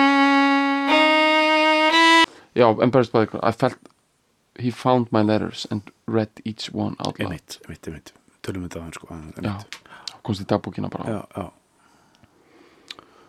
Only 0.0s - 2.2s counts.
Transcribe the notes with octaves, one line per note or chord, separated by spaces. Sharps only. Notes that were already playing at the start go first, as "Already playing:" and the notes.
Already playing: C#4
D#4
E4